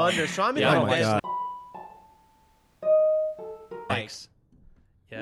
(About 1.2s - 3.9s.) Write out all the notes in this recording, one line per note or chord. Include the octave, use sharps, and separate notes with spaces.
B5
A5
D#5
A4
A#4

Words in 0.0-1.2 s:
under. So I'm in Yeah, my oh my bed God.